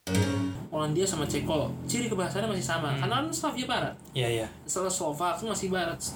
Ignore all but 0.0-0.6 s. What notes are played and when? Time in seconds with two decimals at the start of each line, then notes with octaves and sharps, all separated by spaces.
0.07 F#2
0.15 G#2
0.22 C#3